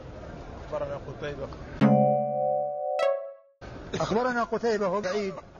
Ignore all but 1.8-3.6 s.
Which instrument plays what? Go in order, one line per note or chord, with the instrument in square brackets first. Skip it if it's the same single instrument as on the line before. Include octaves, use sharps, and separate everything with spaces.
[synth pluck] C#3 G#3 A3 [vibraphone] C5 D5 F#5
[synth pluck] C#5 E5